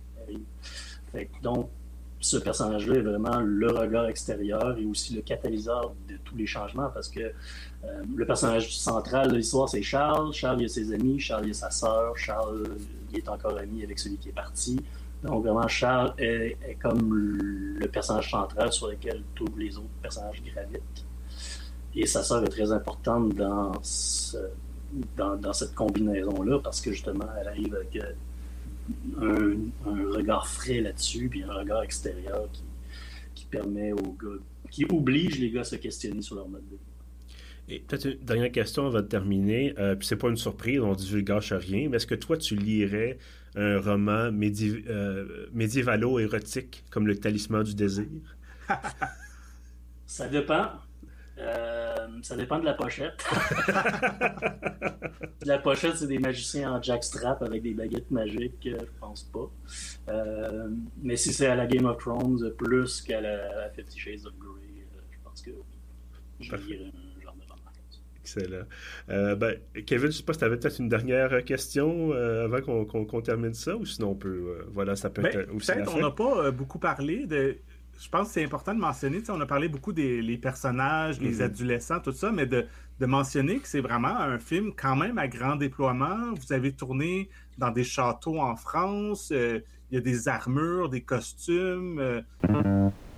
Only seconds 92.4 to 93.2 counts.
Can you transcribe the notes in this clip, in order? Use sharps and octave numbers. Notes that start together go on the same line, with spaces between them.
F2
G#2
D3
G#2
G2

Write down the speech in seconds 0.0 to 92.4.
arrive. donc, ce personnage-là est vraiment le regard extérieur et aussi le catalyseur de tous les changements parce que euh, le personnage central de l'histoire, c'est Charles. Charles, il a ses amis. Charles, il a sa sœur. Charles, il est encore ami avec celui qui est parti. Donc, vraiment, Charles est, comme le personnage central sur lequel tous les autres personnages gravitent. Et sa sœur est très importante dans, dans, cette combinaison-là parce que justement, elle arrive avec un, regard frais là-dessus, puis un regard extérieur qui, qui permet aux gars, qui oblige les gars à se questionner sur leur mode de vie. Et peut-être une dernière question avant de terminer. Euh, puis c'est pas une surprise, on divulgage rien, mais est-ce que toi, tu lirais un roman euh, médiévalo-érotique comme Le Talisman du désir? Ça dépend. Euh, ça dépend de la pochette. la pochette, c'est des magiciens en jackstrap avec des baguettes magiques, je pense pas. mais si c'est à la Game of Thrones plus qu'à la, Fifty Shades of Grey, je pense que je lirais Excellent. Euh, ben, Kevin, je ne sais pas si tu avais peut-être une dernière question euh, avant qu'on termine ça, ou sinon on peut. Euh, voilà, ça peut ben, être aussi. Peut-être on n'a pas beaucoup parlé de. Je pense que c'est important de mentionner, on a parlé beaucoup des les personnages, les mm-hmm. adolescents, tout ça, mais de, de mentionner que c'est vraiment un film quand même à grand déploiement. Vous avez tourné dans des châteaux en France, il y a des armures, des costumes,